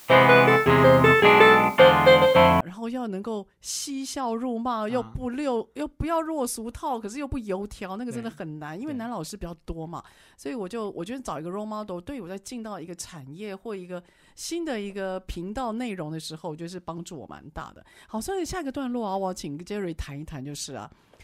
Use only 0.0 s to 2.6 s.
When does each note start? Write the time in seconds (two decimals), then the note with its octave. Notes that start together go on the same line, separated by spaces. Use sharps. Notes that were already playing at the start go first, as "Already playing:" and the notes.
0.10 C3 E3 G#3 B3 C5
0.29 B4
0.47 A4
0.66 E2 C3 G#3 G#4
0.84 C5
1.04 A4
1.22 B1 B2 G#3 D4 G#4
1.40 A4
1.78 E2 D3 G#3 D4 F4 C5
2.06 C5
2.22 C5
2.35 F2 D3 A3 E4 C5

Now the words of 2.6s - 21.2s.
然后要能够嬉笑怒骂，又不溜，又不要落俗套，可是又不油条，那个真的很难。因为男老师比较多嘛，所以我就我觉得找一个 role model，对我在进到一个产业或一个 新的一个频道内容的时候，就是帮助我蛮大的。好，所以下一个段落啊，我要请 Jerry 谈一谈，就是啊，